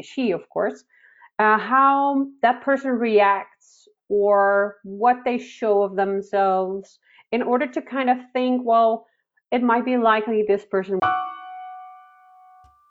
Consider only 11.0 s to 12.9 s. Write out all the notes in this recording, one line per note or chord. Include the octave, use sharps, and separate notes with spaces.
F#5 C#6 D6 E6 F#6